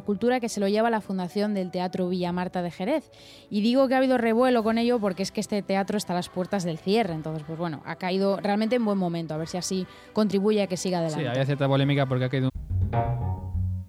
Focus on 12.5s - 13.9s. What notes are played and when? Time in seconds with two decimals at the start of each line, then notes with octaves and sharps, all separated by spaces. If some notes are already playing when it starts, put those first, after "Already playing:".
12.55 D#3
12.70 F#2
12.81 G#2
12.93 A#2
13.04 B2
13.21 F#2
13.38 F#2
13.54 F#2